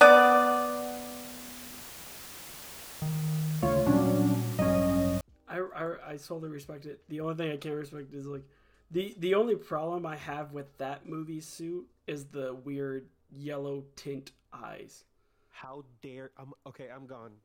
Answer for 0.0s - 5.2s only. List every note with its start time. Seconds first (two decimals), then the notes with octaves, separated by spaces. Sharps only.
0.01 B3 D5
3.02 D#3
3.62 D2 C#3 A3 F4 C#5
3.86 A#2 F#3 G3 C#4 D4
4.59 A1 G2 F#3 C#4 D#5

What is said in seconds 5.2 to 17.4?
I, I I totally respect it. The only thing I can't respect is like the the only problem I have with that movie suit is the weird yellow tint eyes. How dare I'm okay, I'm gone.